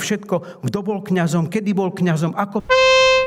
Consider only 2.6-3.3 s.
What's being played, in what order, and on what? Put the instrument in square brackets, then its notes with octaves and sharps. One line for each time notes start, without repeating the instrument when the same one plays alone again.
[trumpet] C5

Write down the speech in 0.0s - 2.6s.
všetko, kto bol kňazom, kedy bol kňazom, ako